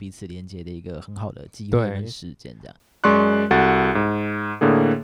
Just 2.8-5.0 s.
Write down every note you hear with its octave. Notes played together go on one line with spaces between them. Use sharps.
F#2 G#3 D5 C6 C#6 F#6
C2 F#4 A4 F#5 A6
G#2
A2 D3 A#3 G#4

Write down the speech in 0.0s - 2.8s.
彼此连接的一个很好的机会对跟时间，这样。